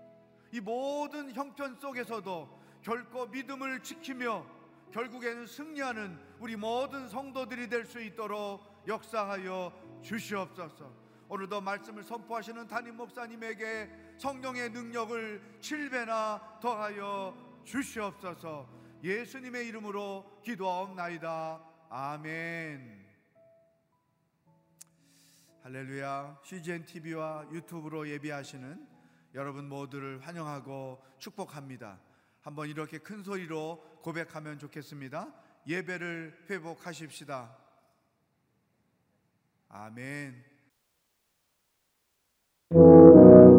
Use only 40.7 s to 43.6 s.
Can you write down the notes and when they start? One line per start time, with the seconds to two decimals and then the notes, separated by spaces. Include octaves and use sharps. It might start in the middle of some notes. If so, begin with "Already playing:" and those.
42.73 F2 E3
43.13 F#2 B2 D#3 F3 D#4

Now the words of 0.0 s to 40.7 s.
이 모든 형편 속에서도 결코 믿음을 지키며 결국에는 승리하는 우리 모든 성도들이 될 수 있도록 역사하여 주시옵소서. 오늘도 말씀을 선포하시는 담임 목사님에게 성령의 능력을 7배나 더하여 주시옵소서. 예수님의 이름으로 기도하옵나이다. 아멘. 할렐루야. CGN TV와 유튜브로 예비하시는 여러분 모두를 환영하고 축복합니다. 한번 이렇게 큰 소리로 고백하면 좋겠습니다. 예배를 회복하십시다. 아멘.